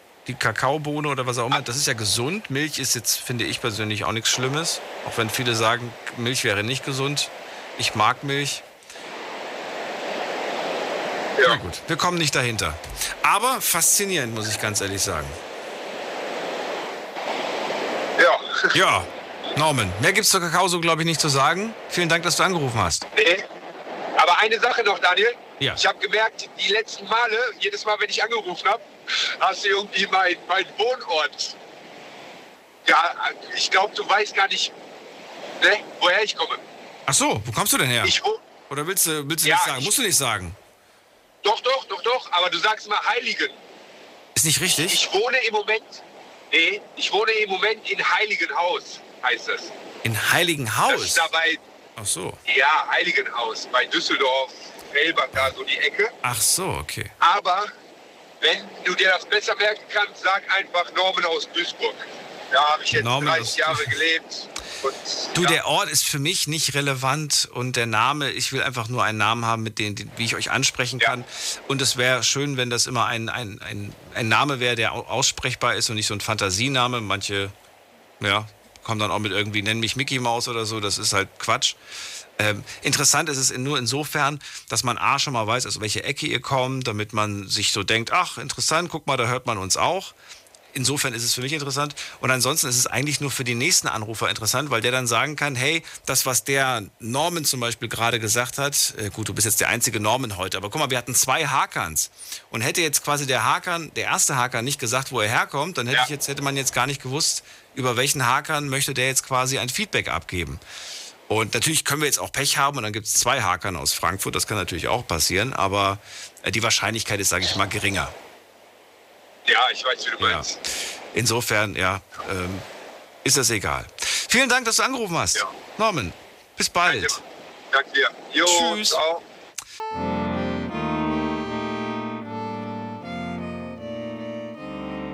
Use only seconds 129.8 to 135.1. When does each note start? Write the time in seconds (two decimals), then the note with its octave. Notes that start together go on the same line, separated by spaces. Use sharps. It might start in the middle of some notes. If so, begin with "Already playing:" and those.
Already playing: A4
129.95 F2 C3 G3 A#3 D4
130.33 G4
130.72 D#2 D#3 A3 D#4 F4
131.10 G4
131.49 A#2 A3 D#4
132.26 A2 G3 A#3 D4 A4
132.65 A4
133.04 F2 C3 F3 A#3 F5
133.42 D#5
133.81 A#2 A3 D#4 D5
134.19 D5
134.58 D2 D3 G3 C4 D#4 D#5